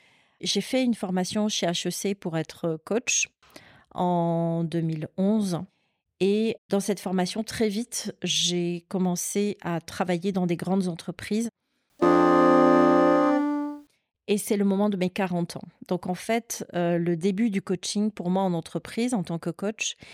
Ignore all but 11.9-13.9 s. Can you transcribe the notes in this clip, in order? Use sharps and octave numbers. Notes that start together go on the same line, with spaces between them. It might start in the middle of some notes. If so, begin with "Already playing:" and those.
F2 C4 D4 G#4 C5 D5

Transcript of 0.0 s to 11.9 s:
J'ai fait une formation chez HEC pour être coach en 2011. Et dans cette formation, très vite, j'ai commencé à travailler dans des grandes entreprises.